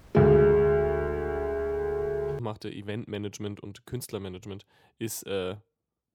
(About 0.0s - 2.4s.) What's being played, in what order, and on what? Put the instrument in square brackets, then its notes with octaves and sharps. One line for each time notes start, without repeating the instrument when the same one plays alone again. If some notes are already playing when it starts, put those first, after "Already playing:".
[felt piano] D2 G#3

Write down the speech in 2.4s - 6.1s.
machte, Eventmanagement und Künstlermanagement, ist äh,